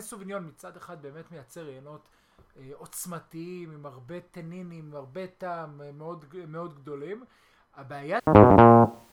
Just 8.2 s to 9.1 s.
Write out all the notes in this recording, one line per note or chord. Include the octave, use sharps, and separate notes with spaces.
D#3
G#2
B2
G2
A#2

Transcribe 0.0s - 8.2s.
סוביניון מצד אחד באמת מייצר אה, עוצמתיים, עם הרבה טנינים, עם הרבה טעם, אה, מאוד, מאוד גדולים. הבעיה